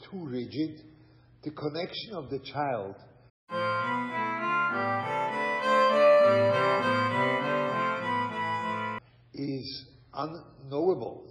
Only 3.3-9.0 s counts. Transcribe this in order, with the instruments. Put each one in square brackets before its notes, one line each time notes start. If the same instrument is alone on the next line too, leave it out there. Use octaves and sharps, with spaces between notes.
[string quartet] A2 F3 A3 C5
B2 B3 B4
B2 A3 E4
D3 A3 F4
A2 G3 B3 G4
C3 E3 G3 A4
D3 A3 B4
D3 A3 C5
D3 A3 D5
A2 G3 B3
C3 E3 G3 C5
A2 F3 B3 C5
C3 G3 B3 B4
D3 G3 B3 C5
C3 F3 A3
A2 F3 B3 B4
A2 E3 A3 B4
A2 F3 A3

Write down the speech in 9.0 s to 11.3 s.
is unknowable.